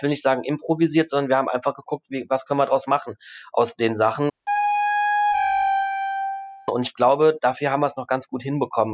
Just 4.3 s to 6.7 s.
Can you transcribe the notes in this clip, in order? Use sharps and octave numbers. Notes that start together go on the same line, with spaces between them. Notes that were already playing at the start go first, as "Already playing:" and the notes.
G#5
G5